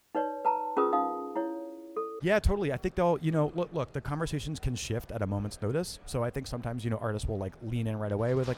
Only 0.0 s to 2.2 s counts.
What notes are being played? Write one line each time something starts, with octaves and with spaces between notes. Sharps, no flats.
D#4 B4 C#5 D5
B4 A5 A#5
C#4 F4 G#4 A#4 B4 D#6
D#4 F5 D#6
E4 C#5
A4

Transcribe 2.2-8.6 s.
Yeah, totally. I think they'll, you know, look, look, the conversations can shift at a moment's notice. So I think sometimes, you know, artists will like lean in right away with like